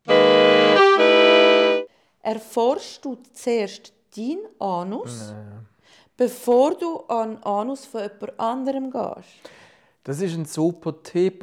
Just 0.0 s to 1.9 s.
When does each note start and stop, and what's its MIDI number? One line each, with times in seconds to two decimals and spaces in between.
0.08 0.72 51
0.08 0.72 56
0.08 0.72 58
0.08 0.72 71
0.76 0.92 67
0.97 1.76 57
0.97 1.76 63
0.97 1.76 64
0.97 1.76 67
0.97 1.76 71